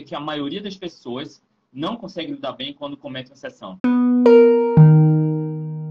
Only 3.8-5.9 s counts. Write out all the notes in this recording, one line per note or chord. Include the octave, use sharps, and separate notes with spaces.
B3
A#4
D#3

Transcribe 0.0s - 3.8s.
que a maioria das pessoas não consegue lidar bem quando comete uma sessão,